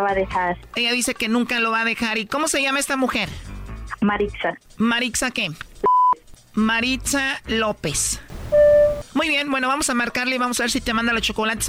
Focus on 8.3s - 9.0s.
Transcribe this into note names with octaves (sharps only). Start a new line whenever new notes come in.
D5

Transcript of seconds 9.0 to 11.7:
Muy bien, bueno, vamos a marcarle y vamos a ver si te manda los chocolates